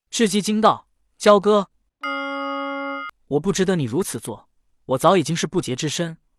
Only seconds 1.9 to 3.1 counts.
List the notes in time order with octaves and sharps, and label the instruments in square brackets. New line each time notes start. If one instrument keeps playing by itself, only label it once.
[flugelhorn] C#4 [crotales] D#6 F6 C7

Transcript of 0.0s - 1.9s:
雉鸡精道：“焦哥，